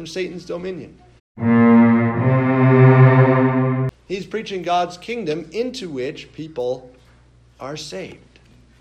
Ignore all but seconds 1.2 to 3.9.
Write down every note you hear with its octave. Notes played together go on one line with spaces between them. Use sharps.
A#2
C3